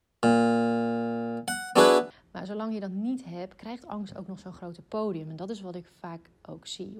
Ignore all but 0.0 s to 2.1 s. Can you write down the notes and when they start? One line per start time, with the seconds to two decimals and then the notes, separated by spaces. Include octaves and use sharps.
0.23 A#2
1.48 F#5
1.76 B3 D4 E4 F#4 G#4 B4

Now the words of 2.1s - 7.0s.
Maar zolang je dat niet hebt, krijgt angst ook nog zo'n grote podium. En dat is wat ik vaak ook zie.